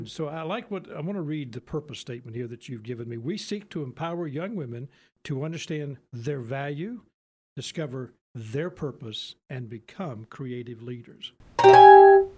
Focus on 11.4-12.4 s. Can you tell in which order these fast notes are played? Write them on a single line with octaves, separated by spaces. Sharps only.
A#5 G4 E5 G#5